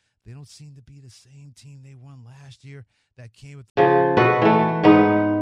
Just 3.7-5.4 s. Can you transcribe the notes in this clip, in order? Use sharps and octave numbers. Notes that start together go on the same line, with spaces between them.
C#3 F3
B2 F#4 A4 B4
E3 A3
G#2 B3 D#4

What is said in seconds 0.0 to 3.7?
They don't seem to be the same team they won last year that came with